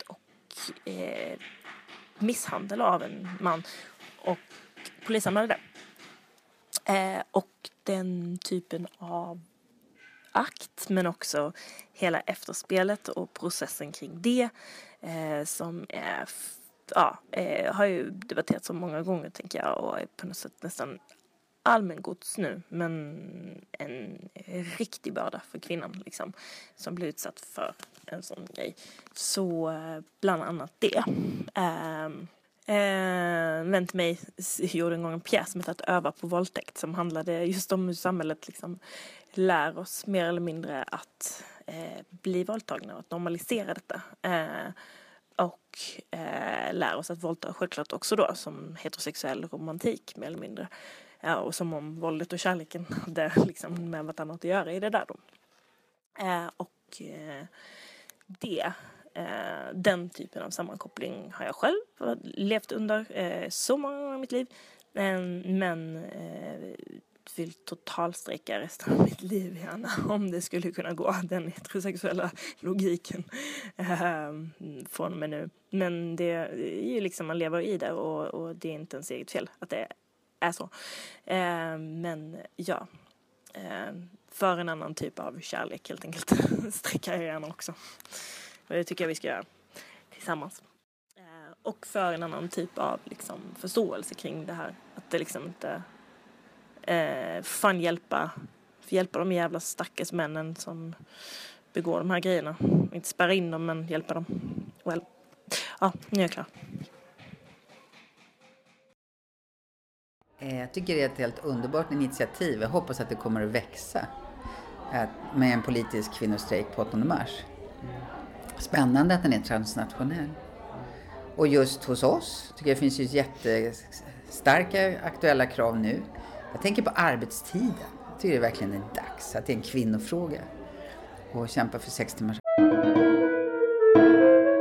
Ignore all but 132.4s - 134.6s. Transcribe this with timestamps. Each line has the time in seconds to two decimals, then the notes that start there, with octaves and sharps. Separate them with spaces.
132.46 E5
132.58 D#4
132.71 E4 B4
132.83 D#4
132.95 E4 A#4
133.21 B4
133.46 A#4
133.62 A#4
133.79 A4
133.95 E4 A#4
134.20 C5
134.45 C#5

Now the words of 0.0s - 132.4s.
och eh, misshandel av en man och polisanmälde det. Eh, och den typen av akt men också hela efterspelet och processen kring det eh, som är ja, eh, har ju debatterats så många gånger tänker jag och är på något sätt nästan allmängods nu men en riktig börda för kvinnan liksom som blir utsatt för en sån grej. Så eh, bland annat det. Um, Eh, vän till mig gjorde en gång en pjäs som hette Att öva på våldtäkt som handlade just om hur samhället liksom lär oss mer eller mindre att eh, bli våldtagna och att normalisera detta. Eh, och eh, lär oss att våldta självklart också då som heterosexuell romantik mer eller mindre. Ja, och som om våldet och kärleken hade liksom med vartannat att göra i det där då. Eh, och eh, det, eh, den typen av sammankoppling har jag själv levt under eh, så många gånger i mitt liv. Eh, men eh, vill totalstrejka resten av mitt liv gärna om det skulle kunna gå, den heterosexuella logiken eh, från och med nu. Men det är ju liksom, man lever i det och, och det är inte ens eget fel att det är så. Eh, men ja, eh, för en annan typ av kärlek helt enkelt sträcker jag gärna också. Och det tycker jag vi ska göra tillsammans. Eh, och för en annan typ av liksom, förståelse kring det här. Att det liksom inte eh, fan hjälpa, hjälpa de jävla stackars männen som begår de här grejerna. Inte spärra in dem men hjälpa dem. Well. Ja, nu är jag klar. Eh, jag tycker det är ett helt underbart initiativ. Jag hoppas att det kommer att växa. Med en politisk kvinnostrejk på 8 mars. Spännande att den är transnationell. Och just hos oss tycker jag det finns ju jättestarka aktuella krav nu. Jag tänker på arbetstiden. Jag tycker det verkligen är dags att det är en kvinnofråga. Och kämpa för sex timmars